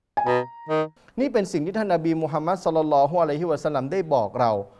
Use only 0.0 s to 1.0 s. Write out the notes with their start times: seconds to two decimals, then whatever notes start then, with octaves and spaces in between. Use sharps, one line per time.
0.17 G#5
0.26 B2 A#5
0.69 D#3